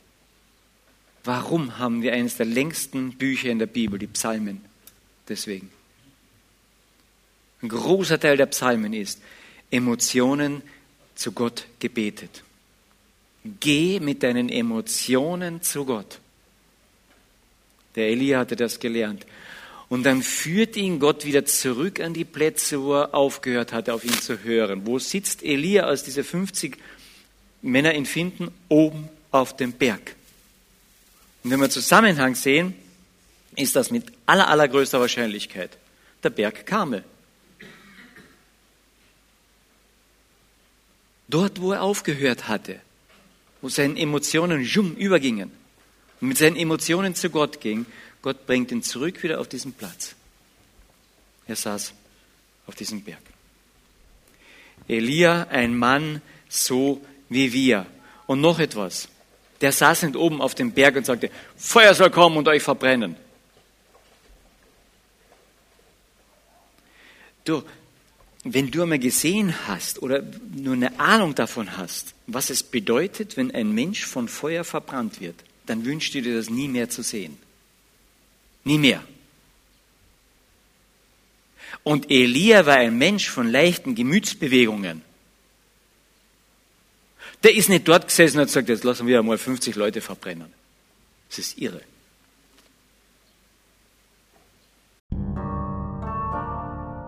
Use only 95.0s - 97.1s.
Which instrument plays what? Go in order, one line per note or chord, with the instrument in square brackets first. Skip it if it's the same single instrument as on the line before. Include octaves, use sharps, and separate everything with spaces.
[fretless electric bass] D1 C#2 G2
[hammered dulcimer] F#2 G3
A3 A4
F3 A#3 D4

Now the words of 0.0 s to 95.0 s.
Warum haben wir eines der längsten Bücher in der Bibel, die Psalmen? Deswegen. Ein großer Teil der Psalmen ist Emotionen zu Gott gebetet. Geh mit deinen Emotionen zu Gott. Der Elia hatte das gelernt. Und dann führt ihn Gott wieder zurück an die Plätze, wo er aufgehört hatte, auf ihn zu hören. Wo sitzt Elia, als diese 50 Männer ihn finden? Oben auf dem Berg. Und wenn wir Zusammenhang sehen, ist das mit aller, allergrößter Wahrscheinlichkeit der Berg Karmel. Dort, wo er aufgehört hatte, wo seine Emotionen jung übergingen und mit seinen Emotionen zu Gott ging, Gott bringt ihn zurück wieder auf diesen Platz. Er saß auf diesem Berg. Elia, ein Mann so wie wir. Und noch etwas. Der saß nicht oben auf dem Berg und sagte, Feuer soll kommen und euch verbrennen. Du, wenn du einmal gesehen hast oder nur eine Ahnung davon hast, was es bedeutet, wenn ein Mensch von Feuer verbrannt wird, dann wünschst du dir das nie mehr zu sehen. Nie mehr. Und Elia war ein Mensch von leichten Gemütsbewegungen. Der ist nicht dort gesessen und hat gesagt, jetzt lassen wir einmal 50 Leute verbrennen. Das ist irre.